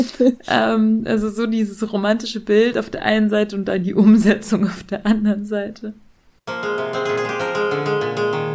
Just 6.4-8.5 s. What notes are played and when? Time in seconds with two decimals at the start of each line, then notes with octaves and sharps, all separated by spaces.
6.47 F3 A#3
6.63 G#3
6.78 C3
6.93 G#3 C4
7.05 A#2 G#4
7.17 G#4
7.25 G#3 G4
7.39 F3 A#4
7.55 G#3
7.71 D3
7.86 G#3
8.01 A#2
8.17 G#3
8.33 D#3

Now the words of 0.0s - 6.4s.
ähm, also so dieses romantische Bild auf der einen Seite und dann die Umsetzung auf der anderen Seite.